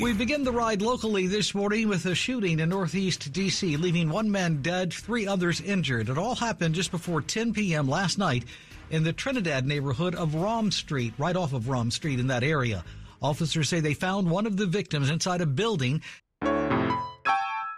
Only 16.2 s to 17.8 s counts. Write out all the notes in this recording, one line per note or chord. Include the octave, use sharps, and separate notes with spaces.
D2 D3 E4 C#5
F2 A2 C3
B5
G5 A5 C#6 E6 G#6 D#7